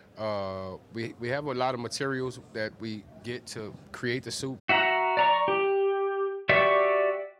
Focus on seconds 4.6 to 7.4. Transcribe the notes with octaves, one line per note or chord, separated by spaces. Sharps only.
F#4 E5 F#5 A#5
D5 A#5 C#6
G4
F#4 G4 D5 E5 C#6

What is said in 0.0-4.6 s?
Uh, we we have a lot of materials that we get to create the suit,